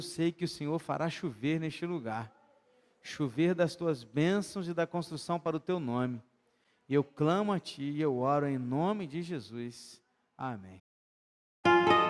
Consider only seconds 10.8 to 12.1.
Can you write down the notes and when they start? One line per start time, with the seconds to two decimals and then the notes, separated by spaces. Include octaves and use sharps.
11.65 F4 G#5
11.87 A4 D#5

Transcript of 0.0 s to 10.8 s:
sei que o Senhor fará chover neste lugar chover das tuas bênçãos e da construção para o teu nome. E eu clamo a ti e eu oro em nome de Jesus. Amém,